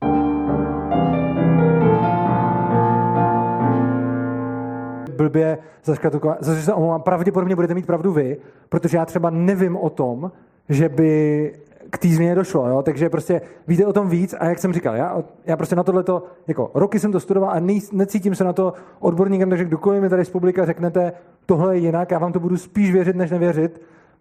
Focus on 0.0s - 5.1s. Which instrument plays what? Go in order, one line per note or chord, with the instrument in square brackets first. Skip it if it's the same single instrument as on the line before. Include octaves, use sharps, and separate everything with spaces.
[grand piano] D2 D3 G3 A#3 G5
D2 D3 G3 A#3
E2 C3 E3 G3 F5
D5
E2 C3 E3 G3
A#4
C2 A#2 F3 A4
F4
C2 A#2 F3
A#2 F3 A#3
A#2 F3 A#3 F4
A#2 A3 C4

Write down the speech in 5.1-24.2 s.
blbě zaškatukoval. Zase se omlouvám, pravděpodobně budete mít pravdu vy, protože já třeba nevím o tom, že by k té změně došlo, jo? takže prostě víte o tom víc a jak jsem říkal, já, já prostě na tohleto, jako roky jsem to studoval a nej, necítím se na to odborníkem, takže kdokoliv mi tady z publika řeknete, tohle je jinak, já vám to budu spíš věřit, než nevěřit,